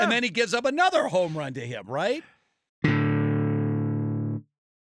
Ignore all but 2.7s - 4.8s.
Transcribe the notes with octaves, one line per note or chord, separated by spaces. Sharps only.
A2 D3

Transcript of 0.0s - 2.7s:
And then he gives up another home run to him, right?